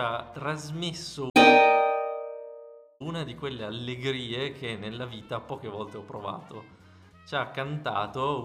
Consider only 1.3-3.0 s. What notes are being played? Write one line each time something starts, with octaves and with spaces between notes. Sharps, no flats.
A#4 D5 D#5 G5